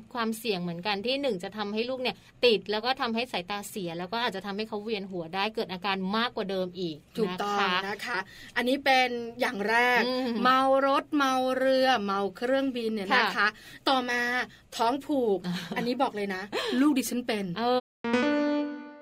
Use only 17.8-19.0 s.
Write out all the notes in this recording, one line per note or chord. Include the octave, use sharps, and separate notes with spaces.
A#3
B3
D4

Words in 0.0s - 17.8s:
ความเสี่ยงเหมือนกันที่หนึ่งจะทำให้ลูกเนี่ย ติดแล้วก็ทำให้สายตาเสีย แล้วก็อาจจะทำให้เขาเวียนหัวได้เกิดอาการมากกว่าเดิมอีกถูกต้องนะคะนะคะอันนี้เป็นอย่างแรกอืมเมารถเมาเรือเมาเครื่องบินเนี่ยค่ะนะคะต่อมาท้องผูกอันนี้บอกเลยนะลูกดิฉันเป็นเอ